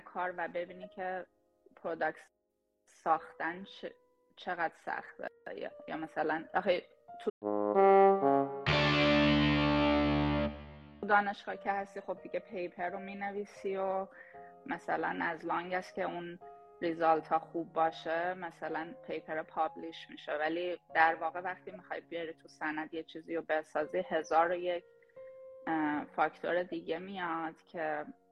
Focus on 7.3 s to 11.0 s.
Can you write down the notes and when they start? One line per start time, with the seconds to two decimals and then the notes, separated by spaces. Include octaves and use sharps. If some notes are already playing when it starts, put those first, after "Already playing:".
7.44 G#2
7.75 G3
8.22 C#3
8.68 D2 D4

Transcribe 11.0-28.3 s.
دانشگاه که هستی خب دیگه paper رو می‌نویسی و مثلا از long as که اون result ها خوب باشه مثلا paper publish میشه. ولی در واقع وقتی می‌خوای بیاری تو سند یه چیزی رو بسازی هزار و یک فاکتور دیگه میاد که